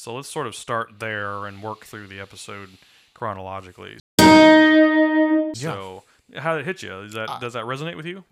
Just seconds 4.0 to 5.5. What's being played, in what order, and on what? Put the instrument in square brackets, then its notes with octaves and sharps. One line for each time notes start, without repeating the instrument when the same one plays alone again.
[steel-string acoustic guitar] D#4